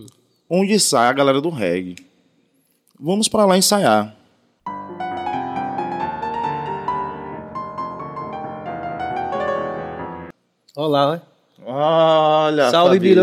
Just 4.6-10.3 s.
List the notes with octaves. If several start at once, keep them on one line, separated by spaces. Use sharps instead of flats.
G1 B5
F3
F#5
F2
F#5
G#5
C3 G5
G1 G5
F3 G#5
G#5
D#2 A5
A#3 A5
A#5
D3 A5
G3 A#5
D#2 B5
A#3
F1
F1 C6
F2 C6
D3 C#6
C6
F1
G5
F1
E2 F5
F5
E2
F#5
B2
G5
G#3 C#5
D5
C#5
E2
E2
F2